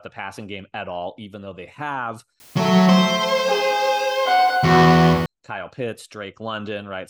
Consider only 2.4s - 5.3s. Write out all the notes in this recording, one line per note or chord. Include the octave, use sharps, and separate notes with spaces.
F#3 A3
C5
G#4
F#5
E2 F#4 B4